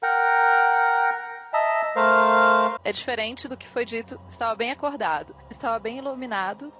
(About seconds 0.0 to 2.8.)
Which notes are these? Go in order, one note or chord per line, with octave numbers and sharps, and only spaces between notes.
A#4 F#5 G5 A#5
D#5 E5 A5 A#5
A3 A#4 C5 F5